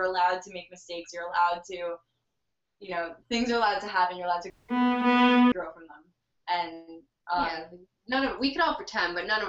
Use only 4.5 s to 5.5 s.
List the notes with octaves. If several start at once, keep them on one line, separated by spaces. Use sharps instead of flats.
B3
B3